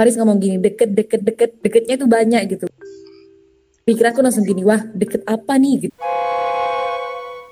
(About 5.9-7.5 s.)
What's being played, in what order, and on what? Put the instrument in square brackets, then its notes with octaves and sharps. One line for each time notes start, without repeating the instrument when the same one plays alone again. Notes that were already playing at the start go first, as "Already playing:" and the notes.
[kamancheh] B4 C#6 [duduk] C5 [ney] F5 [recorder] G#5